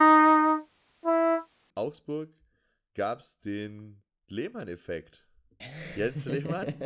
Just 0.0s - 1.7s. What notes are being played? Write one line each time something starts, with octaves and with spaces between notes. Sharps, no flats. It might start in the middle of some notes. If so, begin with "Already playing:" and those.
Already playing: D#4
E4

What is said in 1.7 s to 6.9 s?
Augsburg gab es den Lehmann-Effekt. Jens Lehmann,